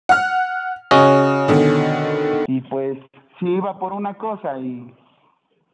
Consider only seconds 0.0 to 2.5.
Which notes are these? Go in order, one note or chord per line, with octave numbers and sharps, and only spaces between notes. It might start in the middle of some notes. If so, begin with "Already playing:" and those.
F#5 F6
C#3 C#4 F#4 D#5
B2 D3 D#3